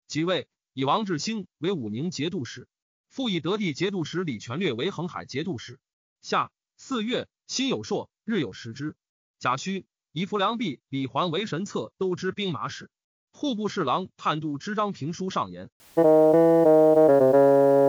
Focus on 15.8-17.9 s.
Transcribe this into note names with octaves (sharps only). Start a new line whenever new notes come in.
E3
D#3
E3
D#3
D#3
C#3
C3
C#3